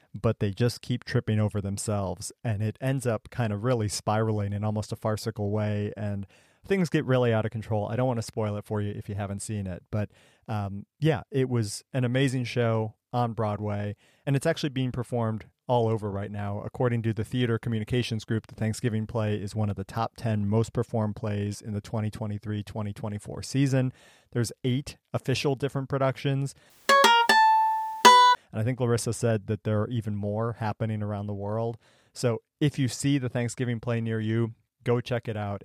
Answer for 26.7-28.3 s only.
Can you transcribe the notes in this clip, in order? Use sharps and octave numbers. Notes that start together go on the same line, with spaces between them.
C#5
A#4
A5
B4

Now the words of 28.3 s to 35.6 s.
and I think Larissa said that there are even more happening around the world. So if you see the Thanksgiving play near you, go check it out.